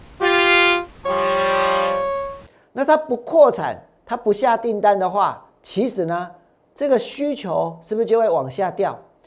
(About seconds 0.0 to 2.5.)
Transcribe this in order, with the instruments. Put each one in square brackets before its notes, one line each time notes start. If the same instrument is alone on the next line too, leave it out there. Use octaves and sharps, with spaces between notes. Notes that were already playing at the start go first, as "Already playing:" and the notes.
[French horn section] F4 [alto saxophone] G4
[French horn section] F3 G3 [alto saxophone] C#5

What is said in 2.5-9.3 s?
那他不扩产，他不下订单的话，其实呢？这个需求是不是就会往下掉？